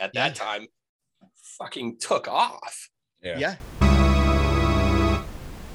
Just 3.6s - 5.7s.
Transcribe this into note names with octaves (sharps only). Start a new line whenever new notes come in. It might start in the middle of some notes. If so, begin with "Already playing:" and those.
C#2 G2 E4 E5 C#6 D#6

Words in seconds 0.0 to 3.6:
at that yeah. time fucking took off yeah. yeah